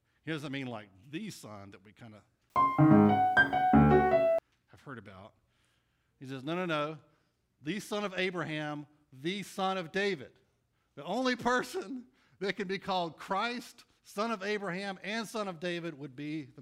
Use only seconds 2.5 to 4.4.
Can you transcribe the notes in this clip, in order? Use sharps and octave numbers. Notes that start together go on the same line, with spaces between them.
C6
D#3
G#2
F#5
G6
F#5
D2
F#4
E5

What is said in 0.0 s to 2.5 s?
He doesn't mean like the son that we kind of